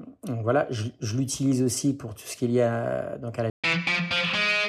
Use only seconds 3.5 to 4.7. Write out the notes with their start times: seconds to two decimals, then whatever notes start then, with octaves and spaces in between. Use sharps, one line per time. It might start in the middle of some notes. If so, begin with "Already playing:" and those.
3.64 E3
3.88 F3
4.11 F3
4.34 G#3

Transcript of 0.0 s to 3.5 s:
voilà je, je l'utilise aussi pour tout ce qui est lié à, donc à la